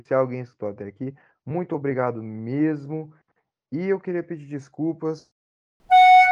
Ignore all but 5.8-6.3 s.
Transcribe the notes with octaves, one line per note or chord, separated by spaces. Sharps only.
F#5